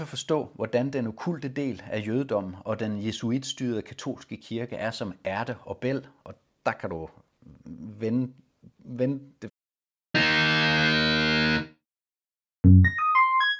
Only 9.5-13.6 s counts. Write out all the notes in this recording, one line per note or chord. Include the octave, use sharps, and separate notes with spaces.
A#3 D#4
F#2
A#6
D#6
C6
G#6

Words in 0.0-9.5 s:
vil forstå, hvordan den okulte del af jødedommen og den jesuitstyrede katolske kirke er som ærte og bæl, og der kan du vende, vende det